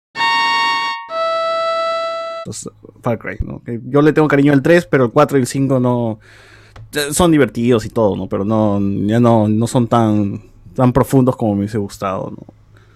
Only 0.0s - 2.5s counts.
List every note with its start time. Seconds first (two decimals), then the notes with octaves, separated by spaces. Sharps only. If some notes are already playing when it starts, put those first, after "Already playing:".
0.17 A#5 C#6
1.12 E5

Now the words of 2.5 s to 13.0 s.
os- Far Cry, ¿no? Que yo le tengo cariño al 3, pero el 4 y el 5 no son divertidos y todo, ¿no? Pero no ya no, no son tan tan profundos como me hubiese gustado, ¿no?